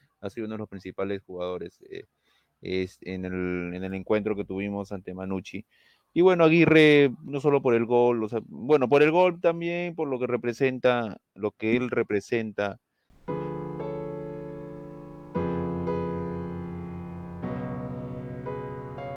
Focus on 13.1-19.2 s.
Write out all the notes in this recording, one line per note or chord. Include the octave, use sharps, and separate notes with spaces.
D2 D3 F3 G#4 B4
A4 C#5
F#1 F2 F3 G#4 B4
G#4 B4
C#2 B2 F#3
G#4 B4
C#5 F5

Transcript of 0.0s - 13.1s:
ha sido uno de los principales jugadores. Eh, en, el, en el encuentro que tuvimos ante Manucci. Y bueno, Aguirre, no solo por el gol, bueno, por el gol también, por lo que representa, lo que él representa